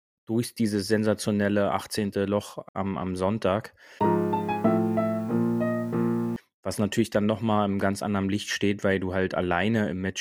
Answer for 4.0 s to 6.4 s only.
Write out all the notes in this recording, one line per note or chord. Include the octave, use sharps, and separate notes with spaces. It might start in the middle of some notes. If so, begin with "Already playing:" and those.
G#2 F3 A#5
A5
G#5
A2 F3 E5
E5
A#2 F3
D#5
A#2 F3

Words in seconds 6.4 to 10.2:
was natürlich dann nochmal im ganz anderen Licht steht, weil du halt alleine im Match